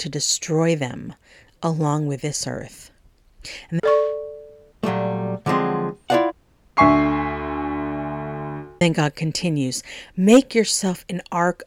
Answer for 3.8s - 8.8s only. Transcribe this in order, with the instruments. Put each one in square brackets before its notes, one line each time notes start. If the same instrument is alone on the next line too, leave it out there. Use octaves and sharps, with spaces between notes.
[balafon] A4 D5 C#6
[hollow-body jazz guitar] A#2 F#3 G3 A3
D3 F3 F#3 G#3 C4
E4 F4 G#4 D5 F5 F#5
[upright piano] D2 D3 E5 G#5 C#6 C7